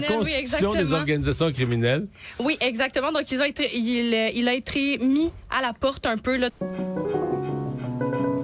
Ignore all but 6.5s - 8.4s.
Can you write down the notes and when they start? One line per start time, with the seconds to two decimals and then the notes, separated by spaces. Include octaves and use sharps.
6.61 F#3 C#5
6.78 F#3
6.96 D#2 B4
7.05 G#4
7.13 D#2 F#4
7.22 F4
7.31 C#2 F#4
7.48 C#2
7.66 B2
7.83 B2
8.00 C#3 B4
8.13 B4
8.19 F#2
8.24 B4